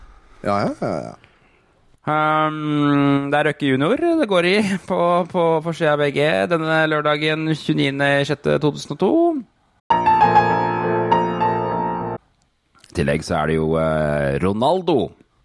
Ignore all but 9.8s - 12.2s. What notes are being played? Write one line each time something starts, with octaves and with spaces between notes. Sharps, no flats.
A#1 A#5
A5
A#2 F3 A3 G#5
G#5
A#1
A#2 F3 A3
A#1 A#5
A#2 F3 A3 A5
A#1
A#2 F3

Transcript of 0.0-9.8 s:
Ja, ja, ja. ja. Um, det er Røkke junior det går i på, på forsida av BG denne lørdagen 29.06.2002.